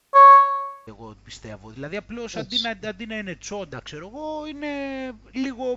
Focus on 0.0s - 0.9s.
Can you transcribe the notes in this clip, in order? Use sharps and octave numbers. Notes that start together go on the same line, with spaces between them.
C#5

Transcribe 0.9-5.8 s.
εγώ πιστεύω. Δηλαδή απλώς αντί Έτσι. να, αντί να είναι τσόντα ξέρω εγώ είναι λίγο